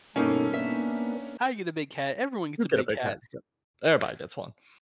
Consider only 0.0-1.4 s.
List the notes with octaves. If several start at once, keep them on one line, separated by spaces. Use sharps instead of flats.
G2 B2 A#3 C#4 D#4 A4
A#3 B3 D4 E5